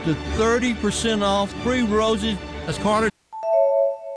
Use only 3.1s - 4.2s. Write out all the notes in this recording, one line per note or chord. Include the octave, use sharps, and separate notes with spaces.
A5
E5
C#5